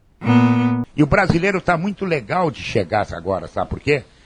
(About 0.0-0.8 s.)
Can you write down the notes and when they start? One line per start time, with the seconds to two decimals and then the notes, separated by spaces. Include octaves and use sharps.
0.22 A#2 B3